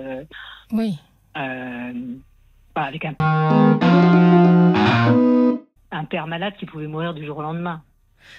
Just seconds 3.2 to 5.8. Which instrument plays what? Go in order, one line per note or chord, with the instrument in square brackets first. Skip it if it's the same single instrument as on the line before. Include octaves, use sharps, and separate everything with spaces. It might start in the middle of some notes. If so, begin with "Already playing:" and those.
Already playing: [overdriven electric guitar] D#3
[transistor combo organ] G#3 B3
[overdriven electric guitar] F3 [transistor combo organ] B3 D#4
[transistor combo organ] C#4 F4
D#4 F#4
D#4 F#4
F4
D#4 F#4
[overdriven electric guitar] G#2
B2
A#2
[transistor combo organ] B3 D#4